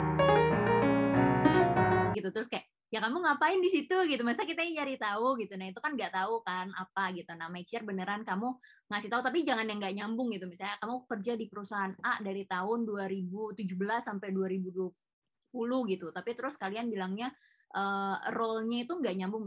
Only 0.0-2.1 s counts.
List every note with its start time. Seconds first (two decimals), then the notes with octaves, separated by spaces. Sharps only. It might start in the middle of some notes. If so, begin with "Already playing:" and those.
Already playing: D#2 D#3 F#3
0.19 C#5
0.28 G#4
0.36 A#4
0.51 A#1 A#2 G#3
0.67 A#4
0.82 C#4
1.13 C#2 B2 F#3
1.45 D#4
1.54 F#4
1.60 F4
1.76 A#1 G#2 F#3 F#4
1.91 F#4